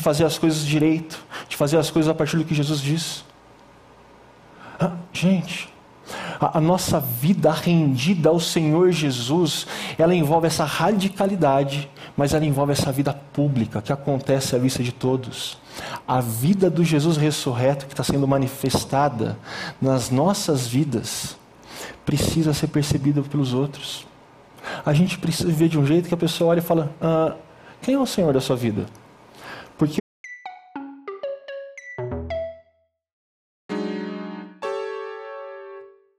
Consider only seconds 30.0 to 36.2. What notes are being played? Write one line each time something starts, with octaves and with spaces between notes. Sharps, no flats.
B6
F#5
C#4
G4
C#5
C#5
B6
B2
E2
E5
F#3 G#3 D4 D#4
G4 A4 C#5 A5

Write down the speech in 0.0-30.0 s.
fazer as coisas direito, de fazer as coisas a partir do que Jesus diz. Ah, gente, a, a, nossa vida rendida ao Senhor Jesus, ela envolve essa radicalidade, mas ela envolve essa vida pública que acontece à vista de todos. A vida do Jesus ressurreto que está sendo manifestada nas nossas vidas precisa ser percebida pelos outros. A gente precisa viver de um jeito que a pessoa olha e fala: ah, Quem é o Senhor da sua vida? Porque